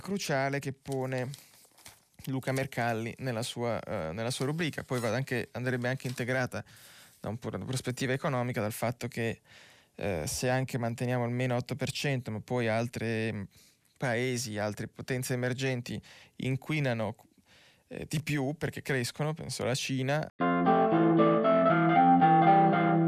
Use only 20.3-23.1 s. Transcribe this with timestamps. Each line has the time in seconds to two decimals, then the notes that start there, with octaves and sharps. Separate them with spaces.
20.40 F2 F4
20.66 A3 G4
20.92 E3 F4
21.18 A3 D5
21.44 F2 E5
21.66 E5
21.70 E3 F5
21.89 F5
21.95 F2 G5
22.21 E3 G5
22.42 F5
22.47 G3 G5
22.73 E3 F5